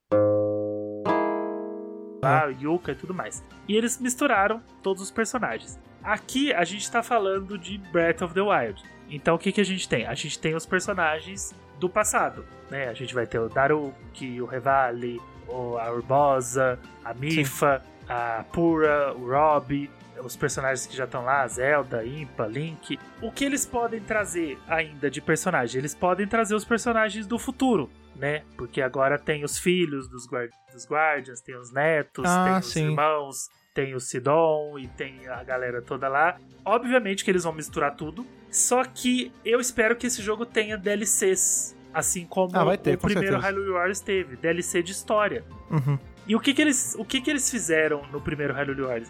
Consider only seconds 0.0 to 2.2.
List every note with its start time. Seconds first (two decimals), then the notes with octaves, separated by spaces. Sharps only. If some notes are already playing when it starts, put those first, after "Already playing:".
0.12 G#2
1.05 G#3 A#3 E4